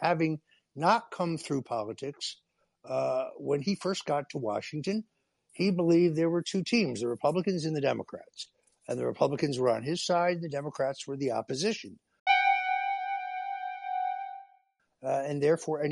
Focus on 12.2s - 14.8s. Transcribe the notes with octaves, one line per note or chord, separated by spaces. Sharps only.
F#5 G5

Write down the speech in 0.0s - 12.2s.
having not come through politics. Uh, when he first got to Washington, he believed there were two teams, the Republicans and the Democrats. And the Republicans were on his side, the Democrats were the opposition.